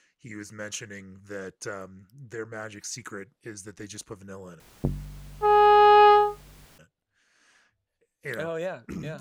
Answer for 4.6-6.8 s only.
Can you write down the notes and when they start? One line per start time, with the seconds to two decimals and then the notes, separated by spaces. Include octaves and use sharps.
4.84 G1
5.44 G#4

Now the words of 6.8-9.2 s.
it. You know? Oh yeah, yeah.